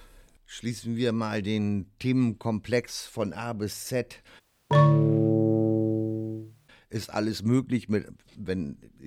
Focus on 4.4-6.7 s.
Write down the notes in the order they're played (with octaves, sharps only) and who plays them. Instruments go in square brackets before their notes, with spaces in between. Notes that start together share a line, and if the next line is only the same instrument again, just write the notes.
[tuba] A2 [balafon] D3 D5 C#6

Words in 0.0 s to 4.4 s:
Schließen wir mal den Themenkomplex von A bis Z.